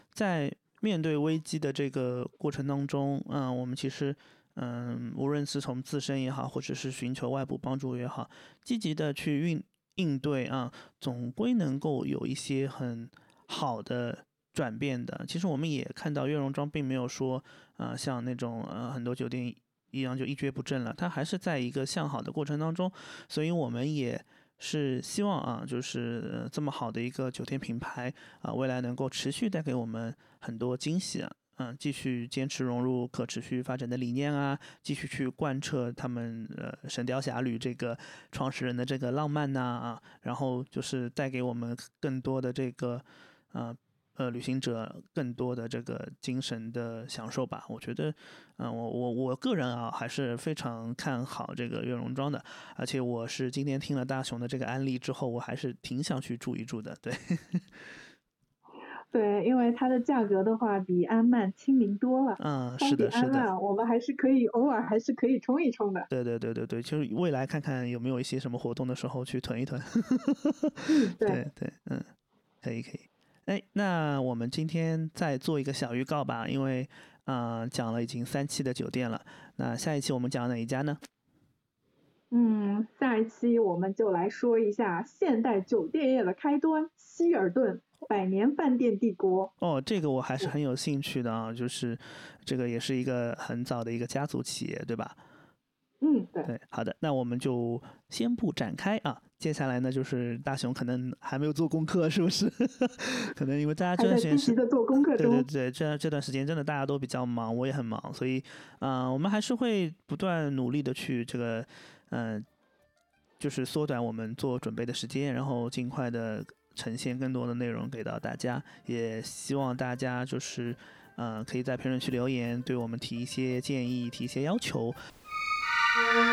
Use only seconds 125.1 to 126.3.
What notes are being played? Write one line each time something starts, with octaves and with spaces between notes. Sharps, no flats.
D#6 C#7
A#5 D6 F6 F#6 B6
A#3 D6 A6